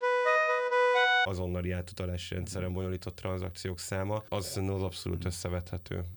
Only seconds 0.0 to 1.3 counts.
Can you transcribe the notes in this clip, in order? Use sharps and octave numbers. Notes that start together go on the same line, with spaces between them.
B4
D#5
B4
B4
F#5